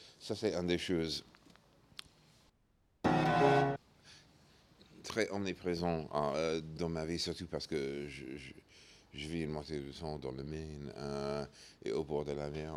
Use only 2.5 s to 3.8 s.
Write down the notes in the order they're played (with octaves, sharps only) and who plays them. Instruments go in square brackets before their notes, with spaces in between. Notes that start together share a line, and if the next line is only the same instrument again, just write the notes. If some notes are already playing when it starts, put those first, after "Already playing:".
[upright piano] B1 D#3 F3 [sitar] G#2
[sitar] E2 A#2
[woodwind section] C#3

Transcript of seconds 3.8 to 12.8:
très omniprésentes euh, dans ma vie, surtout parce que je, je- je vis une moitié du temps dans le Maine euh, et au bord de la mer.